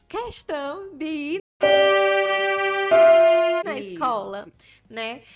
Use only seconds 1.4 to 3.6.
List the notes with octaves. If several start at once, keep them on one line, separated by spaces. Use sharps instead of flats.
G4 D5
G4
F4 E5